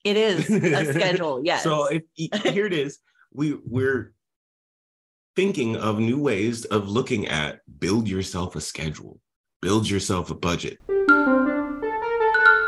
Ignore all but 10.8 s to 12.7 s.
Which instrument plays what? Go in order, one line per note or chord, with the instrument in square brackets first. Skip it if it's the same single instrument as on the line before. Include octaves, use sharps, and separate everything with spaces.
[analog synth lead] G4
[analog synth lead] D4 [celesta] F6
[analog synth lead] C4
D4
A4
A#4
A4
[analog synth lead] A4 [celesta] F#6
[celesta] F6